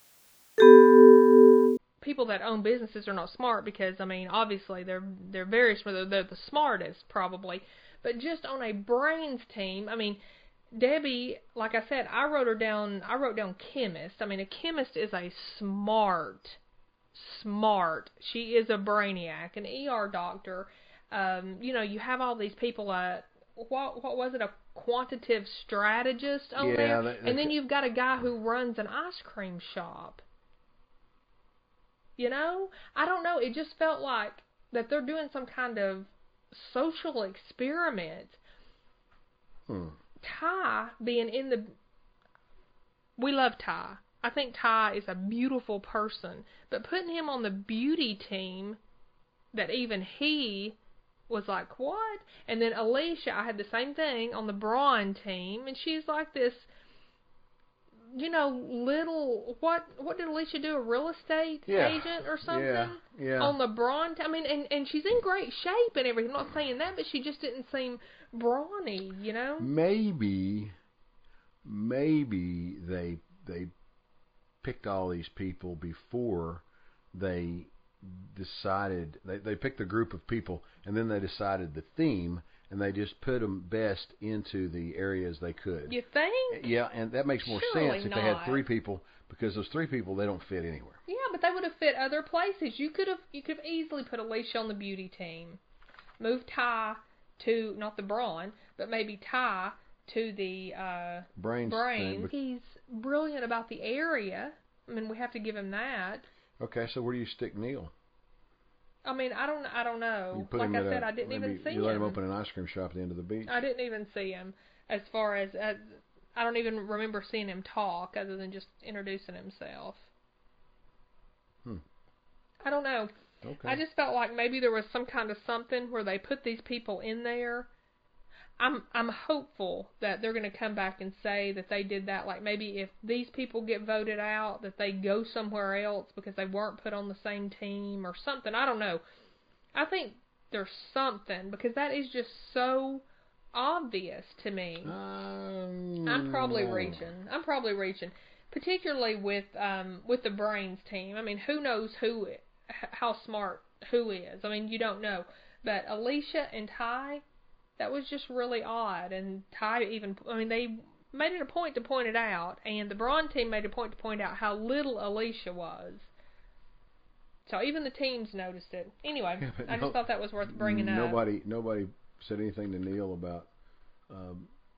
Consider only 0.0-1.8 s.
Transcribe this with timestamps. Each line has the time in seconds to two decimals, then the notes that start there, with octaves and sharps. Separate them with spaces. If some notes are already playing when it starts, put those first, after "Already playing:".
0.58 B3 G4 A4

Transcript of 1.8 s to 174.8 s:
people that own businesses are not smart because I mean, obviously they're they're very smart. They're, they're the smartest probably, but just on a brains team, I mean. Debbie, like I said, I wrote her down. I wrote down chemist. I mean, a chemist is a smart, smart. She is a brainiac, an ER doctor. Um, you know, you have all these people. Uh, what what was it? A quantitative strategist on Yeah, there, that- and then you've got a guy who runs an ice cream shop. You know, I don't know. It just felt like that they're doing some kind of social experiment. Hmm. Tai being in the we love Tai. I think Ty is a beautiful person, but putting him on the beauty team that even he was like, "What?" And then Alecia, I had the same thing on the Brawn team, and she's like this you know, little what what did Alecia do? A real estate Yeah. agent or something? Yeah. Yeah. On the Brawn, I mean, and and she's in great shape and everything. I'm not saying that, but she just didn't seem brawny, you know. maybe, maybe they they picked all these people before they decided they they picked a group of people and then they decided the theme and they just put them best into the areas they could. You think? Yeah, and that makes more Surely sense if they had three people because those three people they don't fit anywhere. Yeah, but they would have fit other places. You could have you could have easily put Alecia on the beauty team. Move Tai to not the brawn, but maybe Tai to the uh Brains. brain. He's brilliant about the area. I mean, we have to give him that. okay, so where do you stick Neil? I mean, I don't I don't know. Like I said, I didn't maybe even see You let him. him open an ice cream shop at the end of the beach. I didn't even see him as far as uh, I don't even remember seeing him talk other than just introducing himself. Hmm. I don't know. Okay. I just felt like maybe there was some kind of something where they put these people in there. I'm I'm hopeful that they're going to come back and say that they did that. Like maybe if these people get voted out, that they go somewhere else because they weren't put on the same team or something. I don't know. I think there's something because that is just so obvious to me. Um, I'm probably reaching. I'm probably reaching, particularly with um with the brains team. I mean, who knows who how smart who is? I mean, you don't know. But Alecia and Tai, that was just really odd. And Tai even, I mean, they made it a point to point it out, and the Brawn team made a point to point out how little Alecia was. So even the teams noticed it. Anyway, Yeah, I no- just thought that was worth bringing up. Nobody, nobody said anything to Neal about, um,